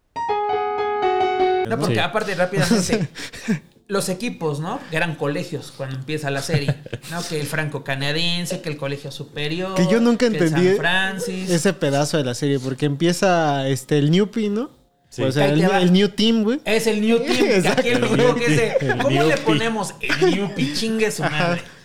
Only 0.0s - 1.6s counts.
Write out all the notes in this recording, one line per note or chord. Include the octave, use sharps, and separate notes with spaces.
A#5
G#4 G#5
F#5
G#4 G#5
G#4 G#5
F#4 F#5
F#4 F#5
F#4 F#5